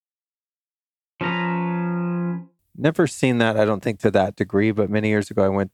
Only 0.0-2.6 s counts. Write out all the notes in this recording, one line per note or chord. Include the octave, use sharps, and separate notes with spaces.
F3 C#4 B4 A#5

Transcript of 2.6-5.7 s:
never seen that, I don't think to that degree, but many years ago I went